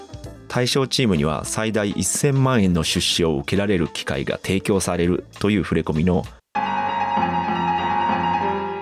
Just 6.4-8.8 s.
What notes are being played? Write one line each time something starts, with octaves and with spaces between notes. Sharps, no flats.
G1 G#5
A#5
G#5
G1 A#5
G#5
A#5
F2 G#5
A#5
F2 G#5
A#5
G#5
G1 A#5
G#5
A#5
F2 G#5
A#5
G#5
G3